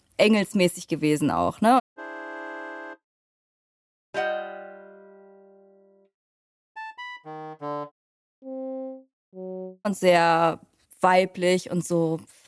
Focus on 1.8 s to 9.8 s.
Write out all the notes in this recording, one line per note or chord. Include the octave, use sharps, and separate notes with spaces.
D4 E4 G#4 C5
G3 F4 D#5 F#5
A5
B5
D#3
D3
C4
F#3